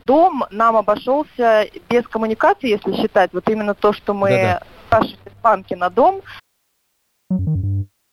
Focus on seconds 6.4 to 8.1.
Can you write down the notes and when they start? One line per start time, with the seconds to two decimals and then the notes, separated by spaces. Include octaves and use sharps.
7.30 F#3
7.39 F#2
7.47 D#3
7.55 F#2
7.63 G2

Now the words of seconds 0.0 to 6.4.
Дом нам обошелся без коммуникаций, если считать, вот именно то, что мы банки на дом,